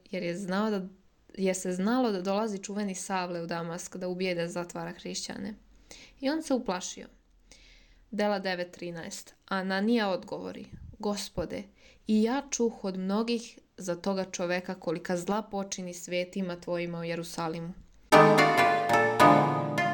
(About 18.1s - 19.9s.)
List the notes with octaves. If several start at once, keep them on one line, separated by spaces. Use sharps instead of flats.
D#3 G#3 A3 B3 G4 A4
F4 F#4 D5 F5
F4 G4 B4
A#2 A4
A#2 D3 E3 F3 G#3 B3
F4